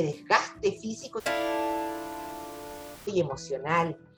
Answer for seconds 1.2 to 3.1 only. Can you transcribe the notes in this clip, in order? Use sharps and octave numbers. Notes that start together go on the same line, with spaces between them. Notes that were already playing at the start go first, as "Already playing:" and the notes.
D4 E4 F4 A4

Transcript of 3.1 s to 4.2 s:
y emocional